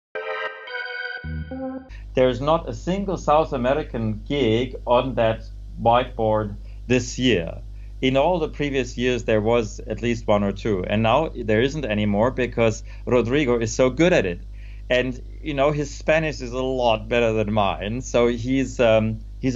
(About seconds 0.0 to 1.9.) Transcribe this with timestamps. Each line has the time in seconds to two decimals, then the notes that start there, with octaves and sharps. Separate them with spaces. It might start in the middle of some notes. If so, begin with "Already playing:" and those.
0.15 A4 C5 D#5 G5 A#5 B5
0.67 B4 F#5 G6
1.24 D#2
1.51 C4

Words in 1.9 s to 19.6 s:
There's not a single South American gig on that whiteboard this year in all the previous years there was at least one or two. And now there isn't anymore because rodrigo is so good at it. And you know his spanish is a lot better than mine so he's um, he's